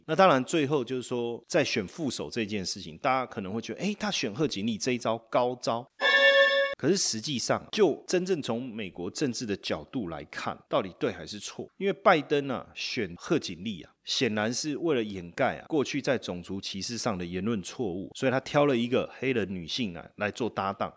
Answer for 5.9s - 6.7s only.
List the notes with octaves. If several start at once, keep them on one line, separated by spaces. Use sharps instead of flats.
C#5 A6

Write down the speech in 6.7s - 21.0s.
可是实际上，就真正从美国政治的角度来看，到底对还是错？因为拜登啊，选贺锦丽啊。显然是为了掩盖啊过去在种族歧视上的言论错误，所以他挑了一个黑人女性啊来做搭档。